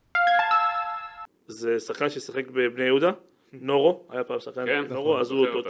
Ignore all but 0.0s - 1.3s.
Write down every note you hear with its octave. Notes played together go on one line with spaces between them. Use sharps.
F5
G#6
A5
E6